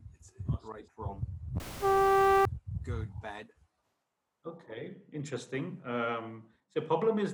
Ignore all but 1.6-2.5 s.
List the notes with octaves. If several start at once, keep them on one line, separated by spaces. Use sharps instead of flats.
G4